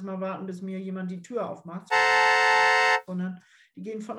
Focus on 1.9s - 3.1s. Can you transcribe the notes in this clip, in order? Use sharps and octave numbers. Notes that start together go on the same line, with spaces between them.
A4 C5 F#5 A5 A#5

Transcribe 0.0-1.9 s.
Mal warten, bis mir jemand die Tür aufmacht,